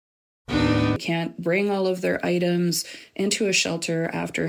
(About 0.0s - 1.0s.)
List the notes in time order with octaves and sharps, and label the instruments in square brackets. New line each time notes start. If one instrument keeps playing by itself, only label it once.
[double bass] D#2 A2 [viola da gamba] B3 D4 D#4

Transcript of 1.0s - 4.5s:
can't bring all of their items into a shelter after